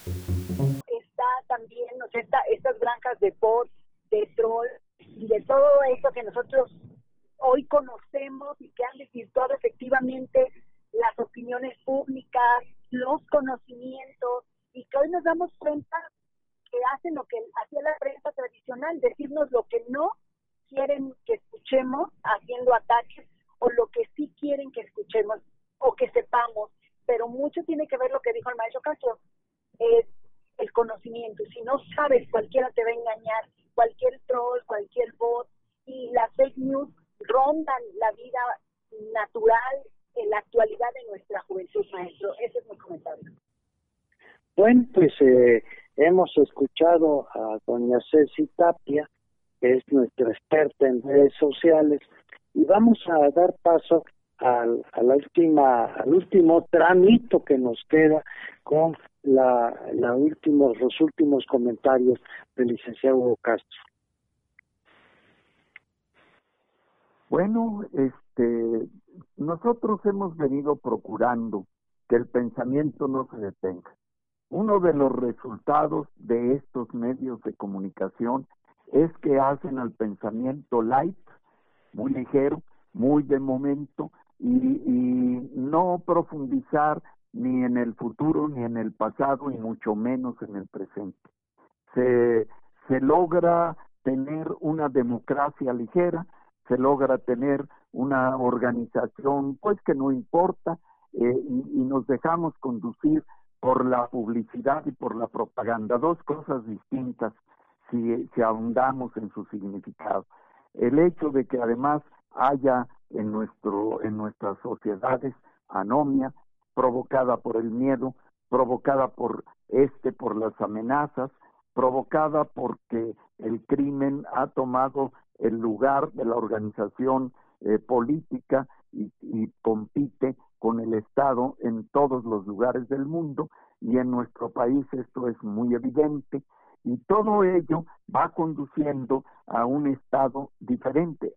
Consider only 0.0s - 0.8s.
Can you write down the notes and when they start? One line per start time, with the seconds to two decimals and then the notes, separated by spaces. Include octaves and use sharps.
0.07 F#2
0.28 F#2
0.49 F#2
0.59 C#3